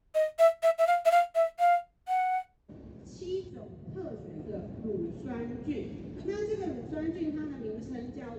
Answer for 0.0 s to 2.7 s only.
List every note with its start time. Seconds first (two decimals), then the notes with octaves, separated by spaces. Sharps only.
0.15 D#5
0.39 E5
0.63 E5
0.79 E5
0.87 F5
1.05 E5
1.11 F5
1.35 E5
1.59 F5
2.08 F#5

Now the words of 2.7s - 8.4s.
七种特选的乳酸菌。那这个乳酸菌它的名称叫